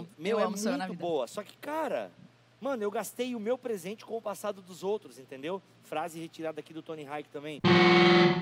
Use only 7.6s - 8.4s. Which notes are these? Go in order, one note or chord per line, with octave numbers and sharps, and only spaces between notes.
F3 F#4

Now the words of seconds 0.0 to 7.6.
assim, meu, eu é amo muito boa. Só que, cara, mano, eu gastei o meu presente com o passado dos outros, entendeu? Frase retirada aqui do Tony Hayek também.